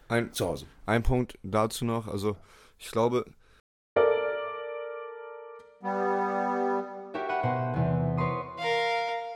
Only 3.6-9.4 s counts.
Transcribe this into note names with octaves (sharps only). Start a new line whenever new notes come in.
A4 A#4 D5
G3 B3
F#4 G4 A#4 C#5 E5
E5 F#5 B5 C#7 D#7
B2 C5 F#5
E2 C3
A#4 B4 C#5 B5 C6 D#6
A#4 F5